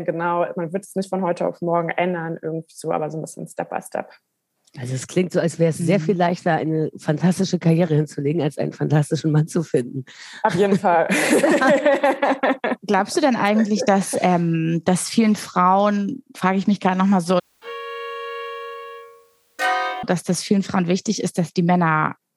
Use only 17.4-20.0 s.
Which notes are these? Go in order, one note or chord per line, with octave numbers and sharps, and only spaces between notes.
A#4 C#5
D#4 F4 G4 C5 D#5 F#5 B5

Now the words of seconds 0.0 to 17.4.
Genau, man wird es nicht von heute auf morgen ändern, irgendwie so, aber so ein bisschen Step by Step. Also es klingt so, als wäre es sehr mhm. viel leichter, eine fantastische Karriere hinzulegen, als einen fantastischen Mann zu finden. Auf jeden Fall. Glaubst du denn eigentlich, dass, ähm, dass vielen Frauen, frage ich mich gerade nochmal so,